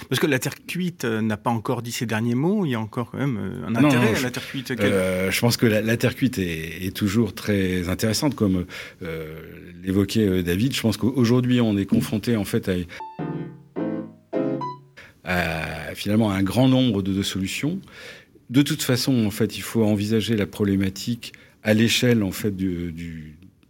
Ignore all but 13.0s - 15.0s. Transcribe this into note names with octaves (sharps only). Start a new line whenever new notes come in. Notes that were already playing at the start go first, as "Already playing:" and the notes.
Already playing: A5
D#2 C#3 F3
G#2 E3 A3 C4
C#3 E3 G#3 C4 E4
B5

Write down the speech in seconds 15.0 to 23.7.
à, finalement à un grand nombre de, de solutions de toute façon, en fait, il faut envisager la problématique à l'échelle en fait du, du,